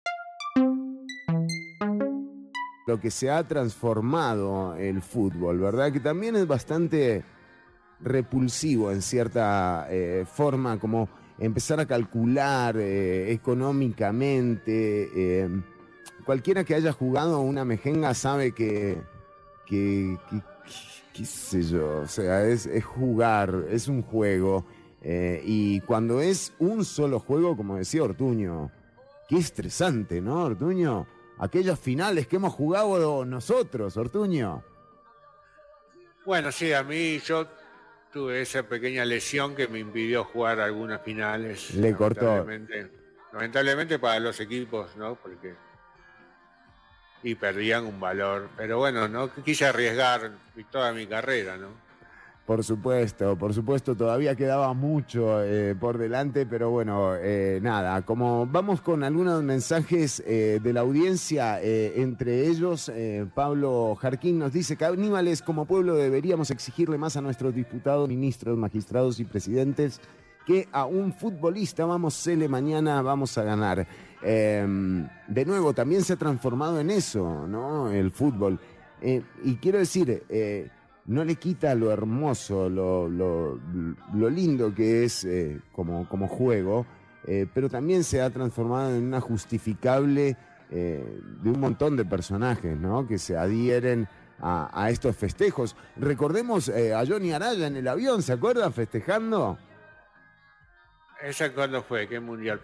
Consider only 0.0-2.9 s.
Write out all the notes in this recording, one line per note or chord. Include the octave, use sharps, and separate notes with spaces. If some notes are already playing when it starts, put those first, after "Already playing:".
F5
D6
C4
B6
E3
C7
G#3
C#4
B5